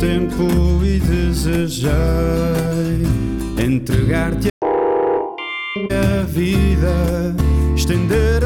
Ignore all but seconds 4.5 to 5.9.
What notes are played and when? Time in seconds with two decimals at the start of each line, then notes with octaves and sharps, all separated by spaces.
4.62 D#4 F4 G4 G#4 A#4 B4
5.38 C6 D6 F6
5.76 G3 G#3